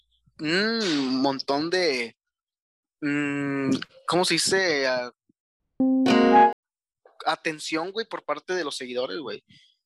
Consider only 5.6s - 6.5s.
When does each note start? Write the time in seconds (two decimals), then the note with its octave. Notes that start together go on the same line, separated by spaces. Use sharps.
5.80 C4
6.06 G#3 A#3 F#4
6.34 G#5